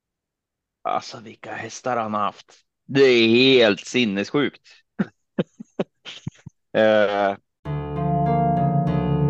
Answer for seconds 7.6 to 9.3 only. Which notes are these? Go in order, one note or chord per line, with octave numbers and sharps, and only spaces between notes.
D2
F3
A#3
C#3
D2